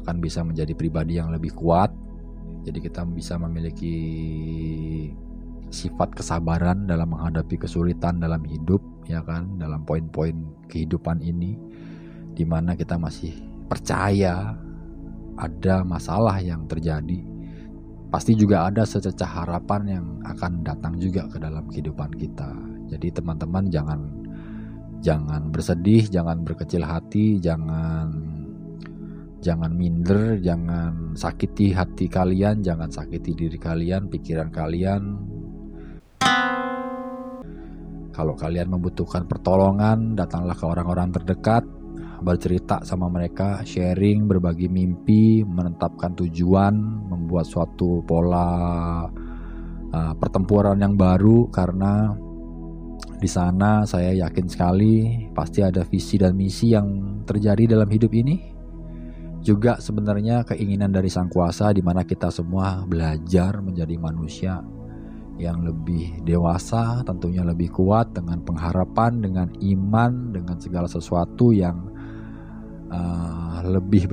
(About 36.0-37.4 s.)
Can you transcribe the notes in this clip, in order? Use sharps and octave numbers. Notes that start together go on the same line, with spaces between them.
B3 C4